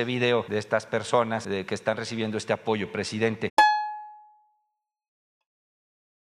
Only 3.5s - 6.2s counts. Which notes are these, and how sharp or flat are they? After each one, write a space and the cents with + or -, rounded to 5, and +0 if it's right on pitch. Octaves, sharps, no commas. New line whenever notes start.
G#5 +30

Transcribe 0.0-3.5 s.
video de estas personas de que están recibiendo este apoyo, presidente.